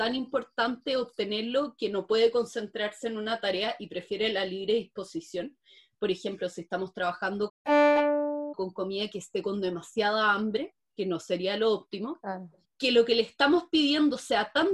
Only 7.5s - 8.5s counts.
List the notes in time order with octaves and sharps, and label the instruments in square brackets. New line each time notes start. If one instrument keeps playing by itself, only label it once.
[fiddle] D4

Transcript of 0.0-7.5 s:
tan importante obtenerlo que no puede concentrarse en una tarea y prefiere la libre disposición. Por ejemplo, si estamos trabajando